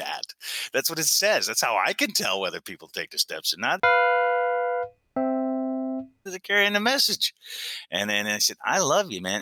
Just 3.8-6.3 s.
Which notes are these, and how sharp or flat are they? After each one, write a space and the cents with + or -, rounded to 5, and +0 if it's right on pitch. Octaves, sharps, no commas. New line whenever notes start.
B4 +0 F5 +0
C4 +0 E5 +0